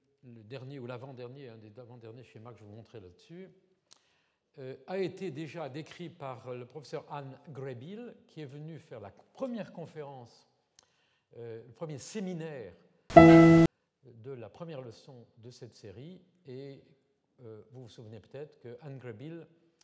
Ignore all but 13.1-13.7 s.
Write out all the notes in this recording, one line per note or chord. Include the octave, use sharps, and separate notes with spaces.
E3 E5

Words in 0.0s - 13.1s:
le, dernier ou l'avant-dernier, un des avant-derniers schémas que je vous montrer là-dessus, euh, a été déjà décrit par le professeur Anne Grebil, qui est venu faire la première conférence, euh, le premier séminaire